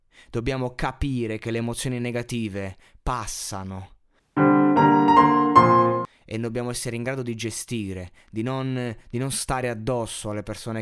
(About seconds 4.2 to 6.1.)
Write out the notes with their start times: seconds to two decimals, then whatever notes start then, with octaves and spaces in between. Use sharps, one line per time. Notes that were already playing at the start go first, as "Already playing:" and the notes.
4.37 D3 G3 C4
4.76 D3 G3 A#3 A#5
5.08 A#5
5.17 D3 A#3 C6
5.56 A#2 F3 C4 C6